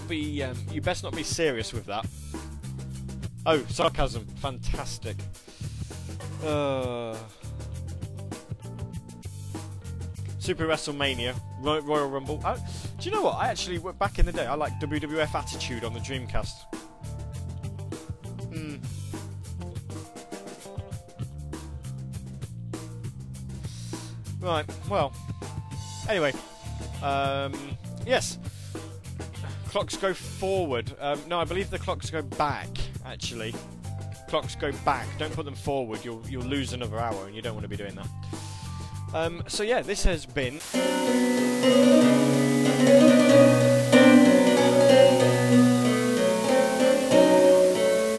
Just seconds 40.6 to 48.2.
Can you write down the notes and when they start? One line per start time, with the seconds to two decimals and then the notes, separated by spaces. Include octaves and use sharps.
40.74 F#3 C4 D4
41.07 B3
41.37 C#3
41.63 C4
41.70 B3 C#4
41.83 D4
41.92 D#4
42.01 C#3 D4 E4
42.33 B3
42.65 B3 C4 D4
42.80 C4
42.87 B3 C#4
42.97 B3 D#4
43.08 C4 D4
43.19 D4
43.29 B2 C#4 D#4
43.60 B3
43.92 B3 C4 D4
44.25 F#3
44.47 D4
44.57 B2 B3 C#4
44.81 C#4
44.89 F#3 C4
45.20 B2 B3
45.52 B3
45.85 A3
46.17 F#3
46.44 C#4
46.48 A3 C4
46.80 G2 C4 D4
47.11 F#3 C#4 D#4
47.44 G2
47.75 A3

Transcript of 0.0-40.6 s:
be, um, you best not be serious with that. Oh, sarcasm. Fantastic. Uh, Super WrestleMania, Royal Rumble. I, do you know what? I actually, back in the day, I liked WWF Attitude on the Dreamcast. Right, well. Anyway. Um, yes. Clocks go forward. Um, no, I believe the clocks go back, actually. clocks go back. Don't put them forward. You'll you'll lose another hour, and you don't want to be doing that. Um, so yeah, this has been